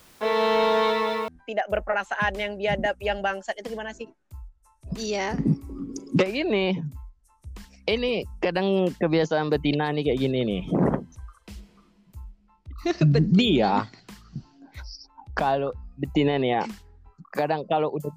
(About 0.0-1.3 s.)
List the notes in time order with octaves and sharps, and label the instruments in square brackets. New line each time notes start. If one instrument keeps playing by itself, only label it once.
[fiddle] A3 A#4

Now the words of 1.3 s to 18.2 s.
tidak berperasaan yang biadab yang bangsat itu gimana sih Iya. Kayak gini. Ini kadang kebiasaan betina nih kayak gini nih. Dia kalau betina nih ya, kadang kalau udah